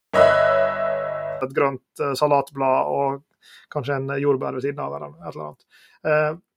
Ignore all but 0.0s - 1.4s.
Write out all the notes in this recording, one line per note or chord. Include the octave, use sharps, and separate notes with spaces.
G1 C#5 D#5 E5 B5 F#6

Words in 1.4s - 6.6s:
et grønt salatblad og kanskje en jordbær ved siden av. eller et eller annet.